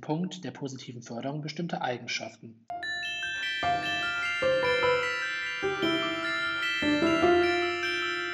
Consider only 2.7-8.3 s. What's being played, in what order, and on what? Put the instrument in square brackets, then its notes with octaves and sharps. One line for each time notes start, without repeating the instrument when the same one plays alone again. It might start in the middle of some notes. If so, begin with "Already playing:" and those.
Already playing: [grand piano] F5
[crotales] A6
E7 G7
G6
B6 D7 G7
[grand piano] F5 [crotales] D6
[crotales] A6 E7 G7
F6
C7 F7
[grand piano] C5 [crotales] D6
[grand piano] B4 [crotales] A6 D7 G7
[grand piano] B4 [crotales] E6
[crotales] B6 F7
G6
B6 F7
[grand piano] G4 [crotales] G6
[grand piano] E4 [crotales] D7 G7
[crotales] D6
F6 A6 C7
F6
B6 E7 G7
[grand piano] D4 [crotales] A6
[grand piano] E4 [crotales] C7 F7
[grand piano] F4 [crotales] D6
[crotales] A6 D7
E6
G6 D7 G7
E6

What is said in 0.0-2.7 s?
Punkt der positiven Förderung bestimmter Eigenschaften,